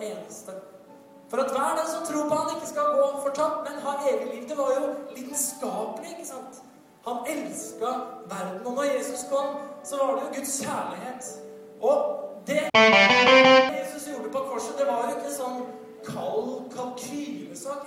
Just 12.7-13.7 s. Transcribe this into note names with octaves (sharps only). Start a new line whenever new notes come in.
A3
G3
B3
C4
C4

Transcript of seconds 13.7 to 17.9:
Jesus gjorde på korset, det var jo ikke sånn kald kalkylesak.